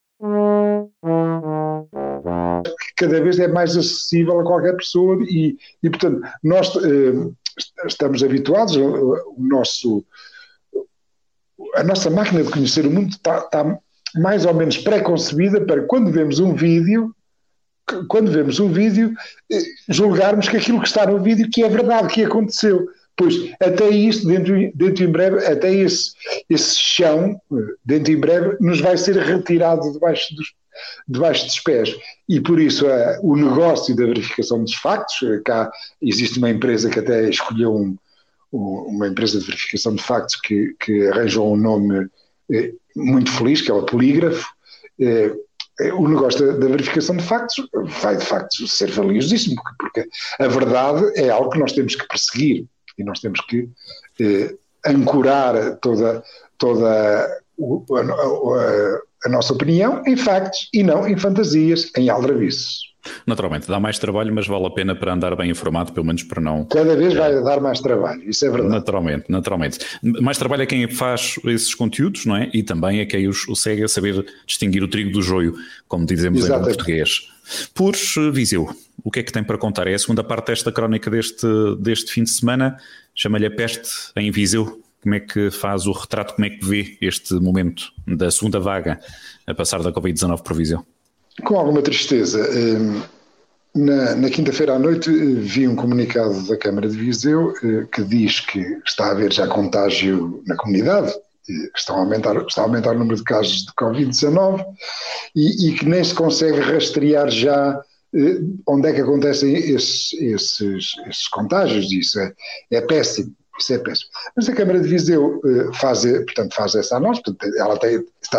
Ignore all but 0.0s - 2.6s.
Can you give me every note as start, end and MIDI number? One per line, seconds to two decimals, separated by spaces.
0.23 0.80 56
1.04 1.36 52
1.42 1.78 51
1.94 2.15 37
2.24 2.58 41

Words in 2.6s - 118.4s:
que cada vez é mais acessível a qualquer pessoa e, e portanto, nós eh, estamos habituados, o nosso a nossa máquina de conhecer o mundo está, está mais ou menos pré-concebida para quando vemos um vídeo quando vemos um vídeo, eh, julgarmos que aquilo que está no vídeo que é verdade, que aconteceu. Pois, até isso, dentro, dentro em breve, até esse, esse chão, eh, dentro em breve, nos vai ser retirado debaixo dos, debaixo dos pés. E por isso uh, o negócio da verificação dos factos, uh, cá existe uma empresa que até escolheu um, um, uma empresa de verificação de factos que, que arranjou um nome uh, muito feliz, que é o Polígrafo, o negócio da, da, verificação de factos vai de facto ser valiosíssimo, porque, a verdade é algo que nós temos que perseguir e nós temos que eh, ancorar toda, toda a, a, a, nossa opinião em factos e não em fantasias, em aldrabices. Naturalmente, dá mais trabalho, mas vale a pena para andar bem informado, pelo menos para não. Cada vez vai dar mais trabalho, isso é verdade. Naturalmente, naturalmente. Mais trabalho é quem faz esses conteúdos, não é? E também é quem os, segue a saber distinguir o trigo do joio, como dizemos Exatamente. em português. Por eh, Viseu, o que é que tem para contar? É a segunda parte desta crónica deste, deste fim de semana, chama-lhe a peste em Viseu. Como é que faz o retrato, como é que vê este momento da segunda vaga a passar da Covid-19 por Viseu? com alguma tristeza. Hum, na, na quinta-feira à noite eh, vi um comunicado da Câmara de Viseu eh, que diz que está a haver já contágio na comunidade estão a aumentar, está a aumentar o número de casos de Covid-19 e, e, que nem se consegue rastrear já eh, onde é que acontecem esses, esses, esses contágios. Isso é, é péssimo. Isso é péssimo. Mas a Câmara de Viseu uh, faz, portanto, faz essa análise, portanto, ela tem, está